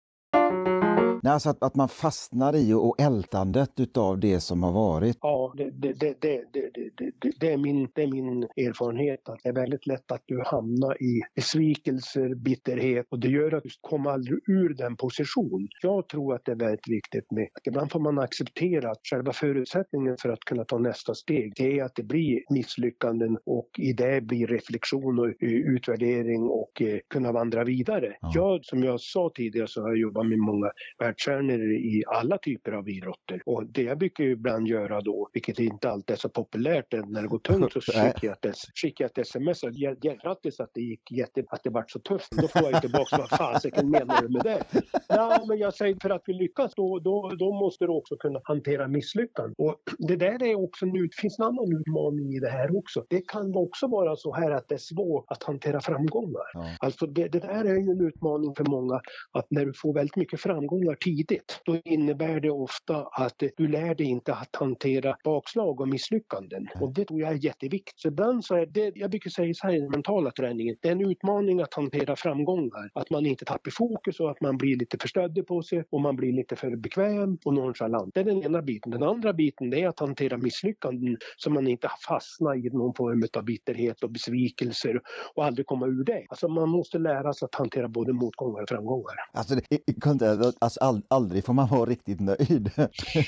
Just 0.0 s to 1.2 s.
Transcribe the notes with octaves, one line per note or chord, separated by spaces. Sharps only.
D4 F4
F#3
F#3
F3 G#3
F#3 A#3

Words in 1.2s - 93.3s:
Nej, alltså att, att man fastnar i och ältandet utav det som har varit. Ja, det, det, det, det, det, är min, det är min erfarenhet att det är väldigt lätt att du hamnar i besvikelser, bitterhet och det gör att du kommer aldrig ur den position. Jag tror att det är väldigt viktigt med att ibland får man acceptera att själva förutsättningen för att kunna ta nästa steg, det är att det blir misslyckanden och i det blir reflektion och utvärdering och eh, kunna vandra vidare. Ja. Jag, som jag sa tidigare, så har jag jobbat med många världsstjärnor i alla typer av idrotter. Och det jag brukar ibland göra då, vilket inte alltid är så populärt när det går tungt, så skickar jag ett, skickar jag ett sms och grattis att det gick jätte, att det vart så tufft. Då får jag tillbaka vad fasiken menar du med det? Ja, men jag säger för att vi lyckas då, då, då måste du också kunna hantera misslyckanden. Och det där är också nu, finns en annan utmaning i det här också. Det kan också vara så här att det är svårt att hantera framgångar. Ja. Alltså det, det där är ju en utmaning för många att när du får väldigt mycket framgångar tidigt, då innebär det ofta att du lär dig inte att hantera bakslag och misslyckanden. Och det tror jag är jätteviktigt. Så ibland så är det, jag brukar säga så här i den mentala träningen, det är en utmaning att hantera framgångar. Att man inte tappar fokus och att man blir lite för stöddig på sig och man blir lite för bekväm och nonchalant. Det är den ena biten. Den andra biten det är att hantera misslyckanden så man inte fastnar i någon form av bitterhet och besvikelser och aldrig komma ur det. Alltså man måste lära sig att hantera både motgångar och framgångar. Alltså, det, alltså aldrig får man vara riktigt nöjd.